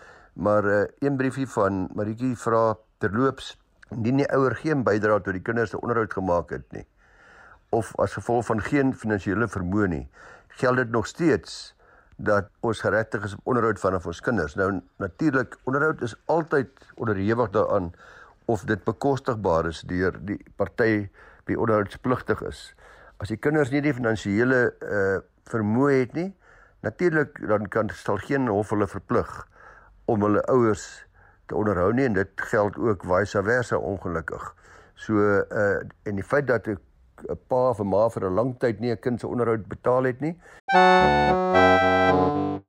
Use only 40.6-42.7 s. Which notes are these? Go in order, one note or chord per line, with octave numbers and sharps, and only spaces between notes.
G5
F#3 F#5 A5
D2
F#3
F#2 E5 G5
F#2
D3
G2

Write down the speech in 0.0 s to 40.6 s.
Maar uh, een briefie van Maritjie vra terloops indien die ouer geen bydrae tot die kinders se onderhoud gemaak het nie of as gevolg van geen finansiële vermoë nie, geld dit nog steeds dat ons geregtig is op onderhoud van ons kinders. Nou natuurlik onderhoud is altyd onderhewig daaraan of dit bekostigbaar is deur die party wie onderhoudspligtig is. As die kinders nie die finansiële uh vermoë het nie, natuurlik dan kan sal geen hof hulle verplig om hulle ouers te onderhou nie en dit geld ook vice versa ongelukkig. So uh en die feit dat 'n pa of 'n ma vir 'n lang tyd nie 'n kind se onderhoud betaal het nie,